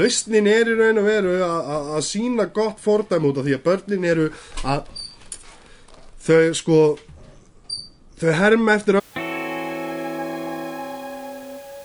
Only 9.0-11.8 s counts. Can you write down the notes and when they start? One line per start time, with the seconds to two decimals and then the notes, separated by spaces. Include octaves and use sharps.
9.16 E3 C4 F#4 A4 C#5 G#5